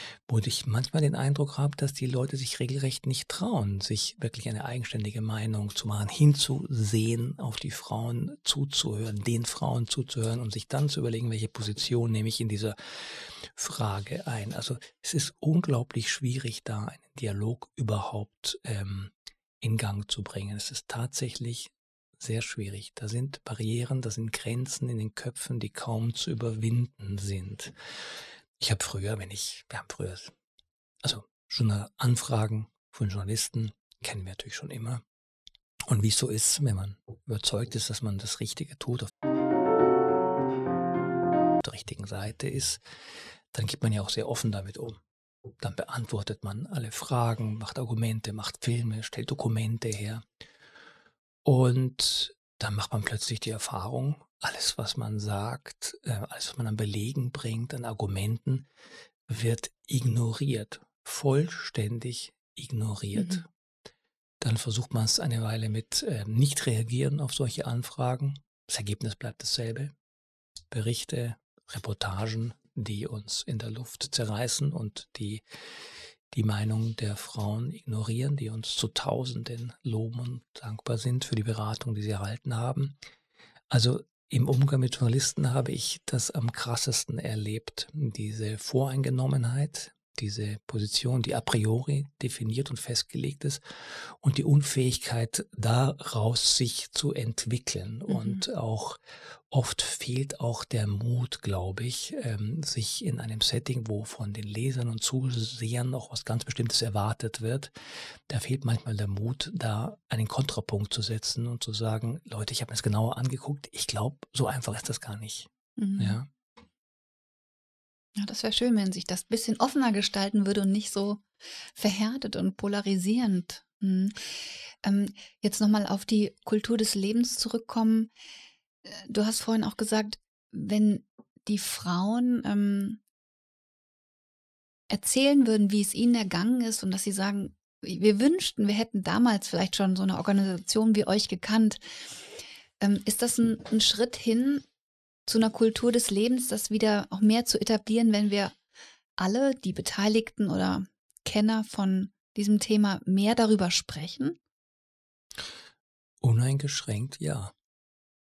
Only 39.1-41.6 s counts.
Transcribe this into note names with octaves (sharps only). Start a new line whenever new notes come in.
C3 D#4
F4
F#3 F#4
A4
C3 F#4
F#3
C3
F3
C3 F4
F3
D#4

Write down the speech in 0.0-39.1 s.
wo ich manchmal den Eindruck habe, dass die Leute sich regelrecht nicht trauen, sich wirklich eine eigenständige Meinung zu machen, hinzusehen, auf die Frauen zuzuhören, den Frauen zuzuhören und sich dann zu überlegen, welche Position nehme ich in dieser Frage ein. Also es ist unglaublich schwierig, da einen Dialog überhaupt ähm, in Gang zu bringen. Es ist tatsächlich sehr schwierig. Da sind Barrieren, da sind Grenzen in den Köpfen, die kaum zu überwinden sind. Ich habe früher, wenn ich, wir haben früher, also schon Anfragen von Journalisten, kennen wir natürlich schon immer. Und wie es so ist, wenn man überzeugt ist, dass man das Richtige tut, auf